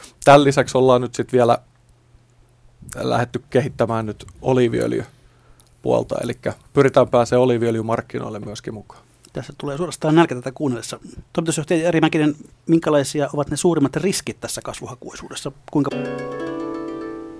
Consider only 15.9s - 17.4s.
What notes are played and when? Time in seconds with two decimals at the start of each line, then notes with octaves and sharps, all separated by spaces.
15.91 C#3 G3 B3
16.05 C#5
16.18 C#5
16.32 A4
16.40 E4
16.47 D4
16.60 A4
16.74 A4
16.88 G4
17.01 A4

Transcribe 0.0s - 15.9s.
Tämän lisäksi ollaan nyt sitten vielä lähdetty kehittämään nyt oliiviöljypuolta, eli pyritään pääsemään oliiviöljymarkkinoille myöskin mukaan. Tässä tulee suorastaan nälkä tätä kuunnellessa. Toimitusjohtaja Jari Mäkinen, minkälaisia ovat ne suurimmat riskit tässä kasvuhakuisuudessa? Kuinka